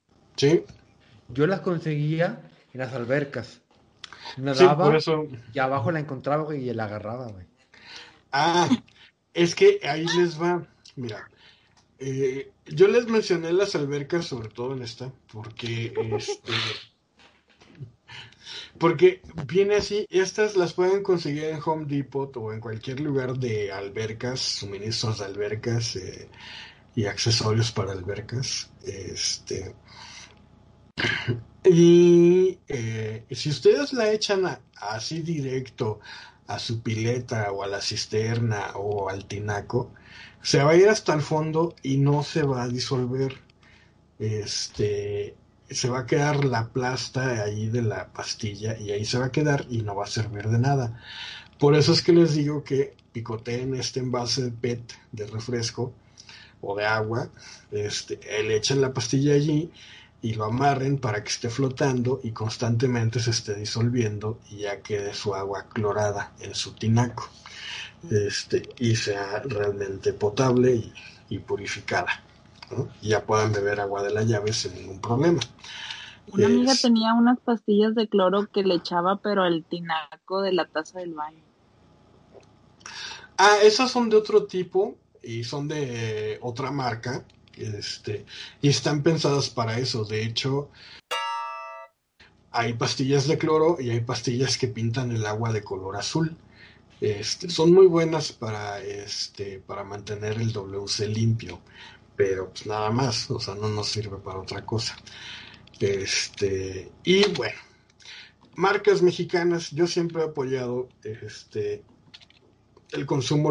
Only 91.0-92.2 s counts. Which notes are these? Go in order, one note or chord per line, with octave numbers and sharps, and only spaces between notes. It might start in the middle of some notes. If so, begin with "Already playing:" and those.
C#5 E5 A#5 D6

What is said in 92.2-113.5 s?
hay pastillas de cloro y hay pastillas que pintan el agua de color azul. Este, son muy buenas para, este, para mantener el WC limpio pero pues nada más, o sea, no nos sirve para otra cosa. Este, y bueno, marcas mexicanas, yo siempre he apoyado este el consumo